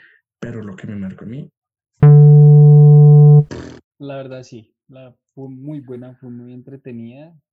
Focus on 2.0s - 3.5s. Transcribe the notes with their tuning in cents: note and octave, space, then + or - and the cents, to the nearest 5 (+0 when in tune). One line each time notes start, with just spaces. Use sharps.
D3 +10